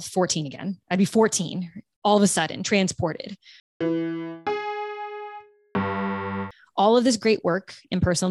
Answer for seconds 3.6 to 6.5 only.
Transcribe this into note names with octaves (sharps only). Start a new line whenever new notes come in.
E3
G#4
G2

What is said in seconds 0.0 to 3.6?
14 again. I'd be 14 all of a sudden, transported.